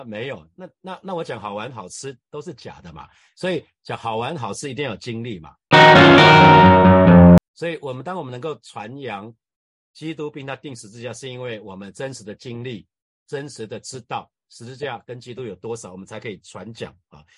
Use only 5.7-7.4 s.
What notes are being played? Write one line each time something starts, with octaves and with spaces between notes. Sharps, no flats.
D#3 D#4 F#4
F#2 C#4 F4
D#3 F#4 A#4
F#2
F#2
F#2
F2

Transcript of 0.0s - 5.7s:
没有。那那那我讲好玩好吃都是假的嘛。所以讲好玩好吃一定要有经历嘛。